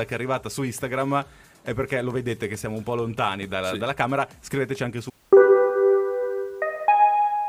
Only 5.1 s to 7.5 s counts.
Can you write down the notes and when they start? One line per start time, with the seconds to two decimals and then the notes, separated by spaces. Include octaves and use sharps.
5.33 G4 B4
6.62 D#5
6.88 G#5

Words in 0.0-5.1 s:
che è arrivata su Instagram è perché lo vedete che siamo un po' lontani dalla, Sì. dalla camera, scriveteci anche su